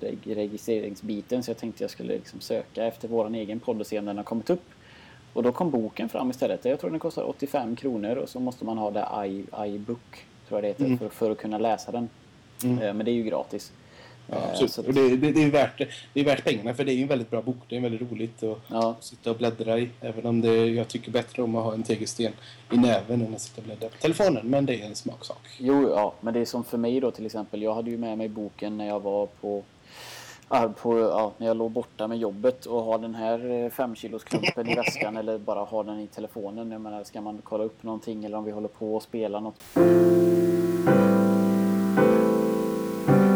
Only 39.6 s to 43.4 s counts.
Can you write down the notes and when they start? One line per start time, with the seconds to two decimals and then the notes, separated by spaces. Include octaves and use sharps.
39.76 A2 F3 C4 F4
40.86 A2 G3 C4 G4 B4
41.97 E3 A3 C4 G4 B4
43.07 B2 G3 C4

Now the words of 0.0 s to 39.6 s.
registreringsbiten så jag tänkte jag skulle liksom söka efter våran egen podd och se om den har kommit upp. Och då kom boken fram istället. Jag tror den kostar 85 kronor och så måste man ha det i, iBook tror jag det heter, Mm. för, för att kunna läsa den. Mm. Eh, Men det är ju gratis. Ja, Eh, absolut. att- Och det, det, det, är värt, det. är värt pengarna för det är ju en väldigt bra bok. Det är väldigt roligt att Ja, sitta och bläddra i. Även om det, jag tycker bättre om att ha en tegelsten i näven än att sitta och bläddra på telefonen. Men det är en smaksak. jo, ja, men det är som för mig då till exempel. Jag hade ju med mig boken när jag var på, på ja, när jag låg borta med jobbet och har den här eh, 5 kilos klumpen i väskan eller bara ha den i telefonen. Jag menar, ska man kolla upp någonting eller om vi håller på att spela något